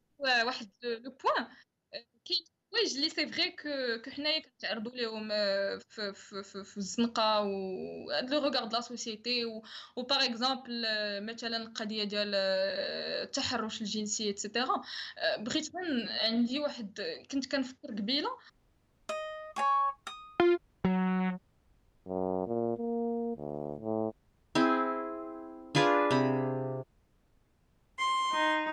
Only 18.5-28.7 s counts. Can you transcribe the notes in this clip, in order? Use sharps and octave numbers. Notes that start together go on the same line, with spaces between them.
D#5
C#5 G#5 C#6
D#6
F4
F#3
F#2
A#2
A#3
D2
A2
C4 E4 G#4
D4 F4 G#4 B4
C3 B5
C6
D#4